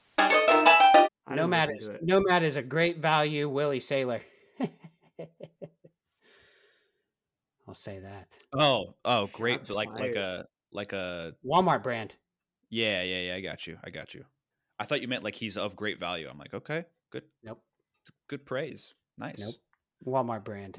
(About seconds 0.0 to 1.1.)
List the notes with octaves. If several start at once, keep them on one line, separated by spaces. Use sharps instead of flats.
G3 G#3 G#4
A4 C#5 D#5
D#3 F4 A#4 E5
E5 G#5 A5 B5
G5
F4 G4 D#5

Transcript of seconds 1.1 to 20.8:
Nomad is. Nomad is a great value. Willie Saylor. I'll say that. Oh, oh, great! Shots like like a like a Walmart brand. yeah, yeah, yeah. I got you. I got you. I thought you meant like he's of great value. I'm like, okay, good, Nope. good praise. Nice. Nope. Walmart brand.